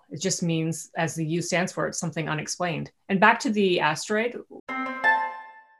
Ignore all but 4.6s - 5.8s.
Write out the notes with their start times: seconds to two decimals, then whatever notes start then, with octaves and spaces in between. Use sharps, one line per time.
4.69 C4
4.86 C4
5.04 C4 A5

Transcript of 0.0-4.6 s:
It just means, as the U stands for, it's something unexplained. And back to the asteroid,